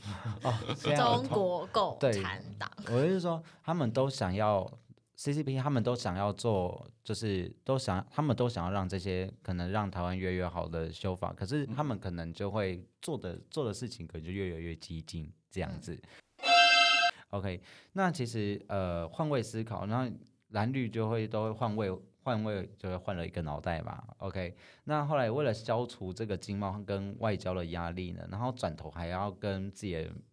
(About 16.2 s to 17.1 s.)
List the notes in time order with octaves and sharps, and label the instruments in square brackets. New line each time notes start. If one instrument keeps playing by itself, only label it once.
[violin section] F5 E6 G6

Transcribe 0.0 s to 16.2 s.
哦，中国共对产党，我就是说，他们都想要 CCP，他们都想要做，就是都想，他们都想要让这些可能让台湾越来越好的修法，可是他们可能就会做的做的事情，可能就越来越激进这样子。